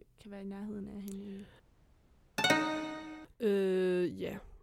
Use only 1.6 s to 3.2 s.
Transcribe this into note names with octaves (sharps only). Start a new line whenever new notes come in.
A5
F#5
D#4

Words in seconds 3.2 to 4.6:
Øh, ja.